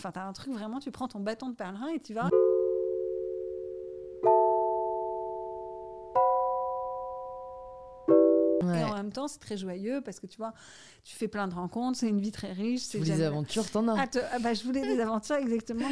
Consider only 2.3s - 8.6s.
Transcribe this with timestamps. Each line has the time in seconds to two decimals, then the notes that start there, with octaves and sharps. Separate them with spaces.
2.31 F#4 A4 C5
4.23 F#4 A4 E5 A5
6.15 C5 F#5 B5
8.08 E4 G4 B4 D5